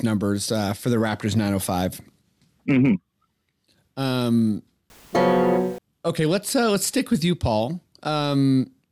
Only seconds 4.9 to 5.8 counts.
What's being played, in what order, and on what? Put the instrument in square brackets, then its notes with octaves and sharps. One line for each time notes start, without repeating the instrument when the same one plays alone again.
[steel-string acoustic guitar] C#3 F3 C#4 [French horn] F#3 [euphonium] B3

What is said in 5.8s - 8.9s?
okay, let's uh, let's stick with you, Paul. Um,